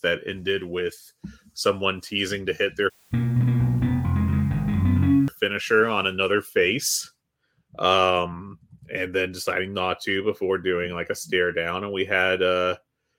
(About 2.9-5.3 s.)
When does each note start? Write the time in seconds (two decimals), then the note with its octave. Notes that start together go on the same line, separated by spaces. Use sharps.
3.13 B2 A#3
3.36 B2 G#3
3.47 A#3
3.59 B1
3.81 F1 B3
4.04 F2
4.16 G#3
4.28 C#3 G#3
4.51 G#1 G#3
4.68 F#2 G#3
4.85 B3
4.96 C#3
5.02 C#4